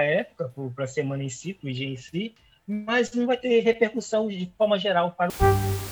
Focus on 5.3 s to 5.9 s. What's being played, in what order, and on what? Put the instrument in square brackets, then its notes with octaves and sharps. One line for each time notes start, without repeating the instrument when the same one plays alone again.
[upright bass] G2 [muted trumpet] G4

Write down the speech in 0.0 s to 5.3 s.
época, para a semana em si, para o IG em si, mas não vai ter repercussão de forma geral para